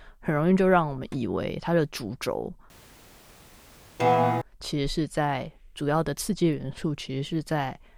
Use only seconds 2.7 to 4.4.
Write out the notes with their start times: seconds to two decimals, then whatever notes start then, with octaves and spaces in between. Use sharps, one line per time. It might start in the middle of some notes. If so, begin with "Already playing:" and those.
4.00 A#2 E3 B3 G#4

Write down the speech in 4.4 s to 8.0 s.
其实是在主要的刺激元素，其实是在